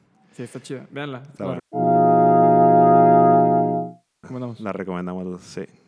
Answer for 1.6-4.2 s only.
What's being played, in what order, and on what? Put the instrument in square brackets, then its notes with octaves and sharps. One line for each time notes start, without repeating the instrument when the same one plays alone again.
[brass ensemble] B2 F3 D#4 G#4 F5